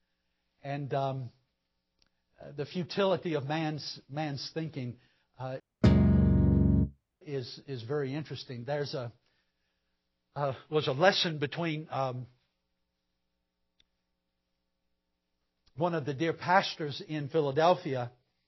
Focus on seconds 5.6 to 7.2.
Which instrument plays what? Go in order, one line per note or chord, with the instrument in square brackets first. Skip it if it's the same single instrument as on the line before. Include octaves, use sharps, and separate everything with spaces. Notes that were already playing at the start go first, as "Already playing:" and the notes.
[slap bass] C#2 F#2 A#2 G#3